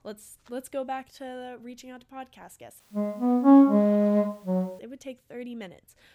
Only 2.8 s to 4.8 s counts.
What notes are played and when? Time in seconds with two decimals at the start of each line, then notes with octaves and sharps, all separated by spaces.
2.93 G#3
3.19 B3
3.44 C#4
3.69 G#3
4.45 F#3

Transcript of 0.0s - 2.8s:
Let's let's go back to reaching out to podcast guests.